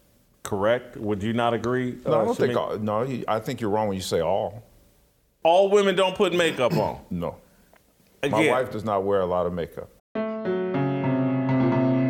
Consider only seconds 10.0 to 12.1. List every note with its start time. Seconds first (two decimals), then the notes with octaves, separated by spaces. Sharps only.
10.15 A3
10.45 F#3
10.74 C#3
11.04 C3
11.49 C3
11.60 A#2
11.72 C3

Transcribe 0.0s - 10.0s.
Correct? Would you not agree? No, I uh, don't think all, no. I think you're wrong when you say all. All women don't put makeup on. No, Again. my wife does not wear a lot of makeup.